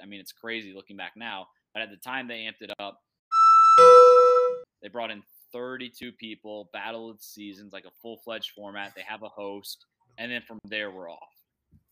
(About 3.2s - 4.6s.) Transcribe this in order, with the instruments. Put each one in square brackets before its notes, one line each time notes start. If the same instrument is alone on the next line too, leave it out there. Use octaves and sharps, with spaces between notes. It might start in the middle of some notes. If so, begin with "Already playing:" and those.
[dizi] E6
[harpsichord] B4